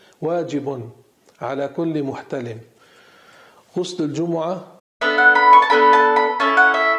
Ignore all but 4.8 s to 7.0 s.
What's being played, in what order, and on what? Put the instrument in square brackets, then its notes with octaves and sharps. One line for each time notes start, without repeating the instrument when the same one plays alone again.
[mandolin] B3 D4 A4 E5
F#5
B5
C#6
A5
B3 D4 A4 B5
A5
B5
C#4 E4 A4 A5
F#5
E5